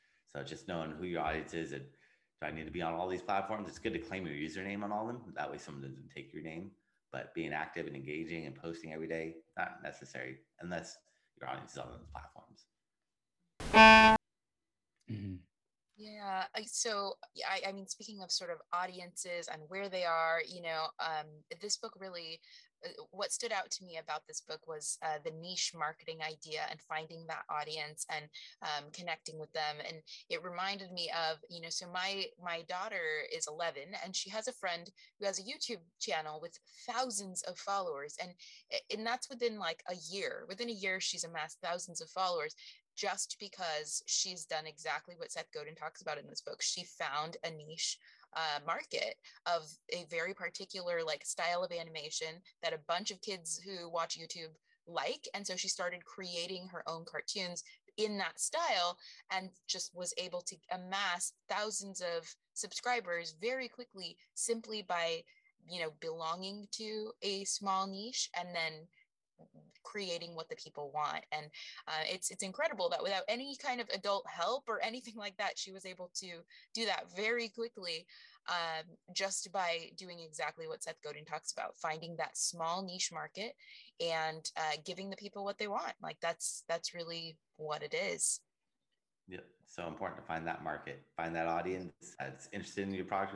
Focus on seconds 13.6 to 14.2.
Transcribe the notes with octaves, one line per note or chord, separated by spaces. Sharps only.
A3